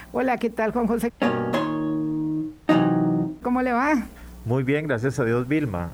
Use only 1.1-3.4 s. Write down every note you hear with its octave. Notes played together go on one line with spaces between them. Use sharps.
G2 B2 A#3 C#4
A#2 D#3 C#5 C6
C3 E3 F#3 D#4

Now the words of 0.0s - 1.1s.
Hola, ¿qué tal Juan José?